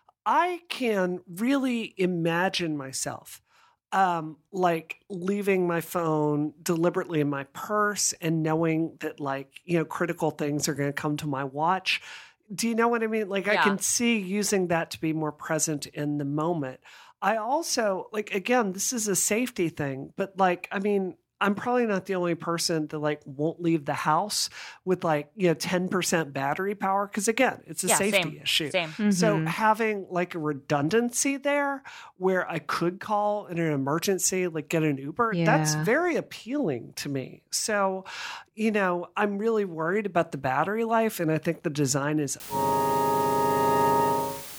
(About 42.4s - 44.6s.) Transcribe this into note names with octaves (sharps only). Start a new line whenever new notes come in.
G1 C3 D#3 G#4 C#5 A#5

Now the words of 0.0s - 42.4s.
I can really imagine myself um, like leaving my phone deliberately in my purse and knowing that like, you know, critical things are going to come to my watch do you know what I mean? Like, yeah. I can see using that to be more present in the moment. I also, like, again, this is a safety thing, but like, I mean, I'm probably not the only person that like won't leave the house with like, you know, 10% battery power. Cause again, it's a yeah, safety same, issue. Same. Mm-hmm. So having like a redundancy there where I could call in an emergency, like get an Uber, yeah. that's very appealing to me. So, you know, I'm really worried about the battery life and I think the design is